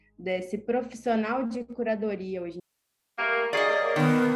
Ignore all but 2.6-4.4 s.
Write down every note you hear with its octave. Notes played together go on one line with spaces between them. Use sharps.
G3 A3 A#3
A#3 F#4 G#4 D5 D#5
A#3 C#5
B2 D#3 B3